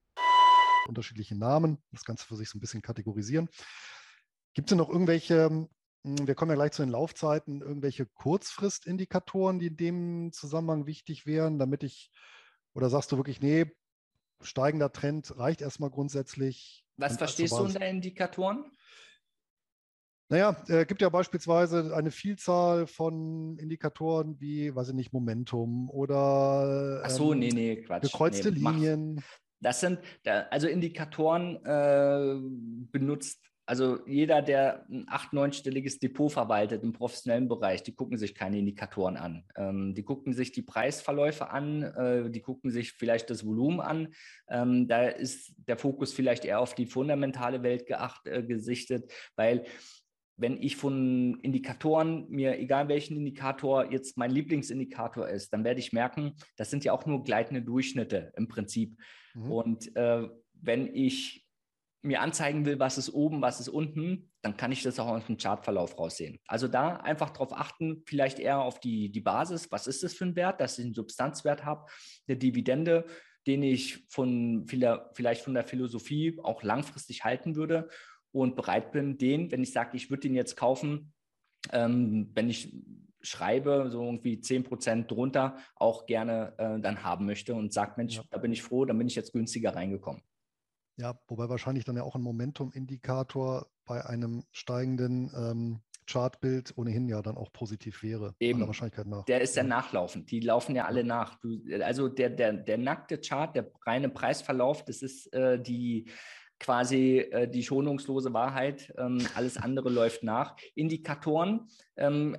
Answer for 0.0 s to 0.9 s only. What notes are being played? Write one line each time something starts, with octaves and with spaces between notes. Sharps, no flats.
B5